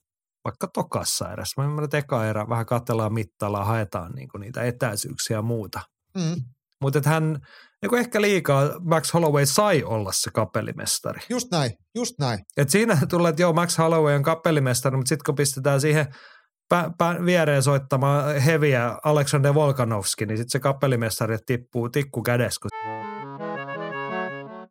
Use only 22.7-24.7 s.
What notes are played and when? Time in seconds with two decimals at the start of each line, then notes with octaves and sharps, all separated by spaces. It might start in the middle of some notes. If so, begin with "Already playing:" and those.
Already playing: A4
22.83 A2
23.00 G#3
23.18 C#3
23.37 E3 G#3
23.55 C#3 C#5
23.67 C#5
23.73 E3 G#3
23.80 D5
23.91 C#3 C#5
24.09 F#3 A3
24.28 C#3
24.45 F#3 A3